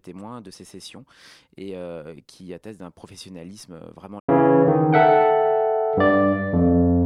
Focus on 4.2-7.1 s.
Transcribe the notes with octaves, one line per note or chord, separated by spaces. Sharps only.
C#3 E3
D#3
A4 E5 F#5 G5
G2 D5
F2